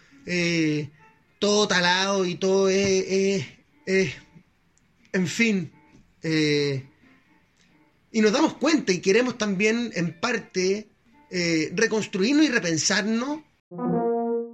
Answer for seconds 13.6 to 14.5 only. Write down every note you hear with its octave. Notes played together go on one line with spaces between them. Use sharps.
F3
B3
F3
A#3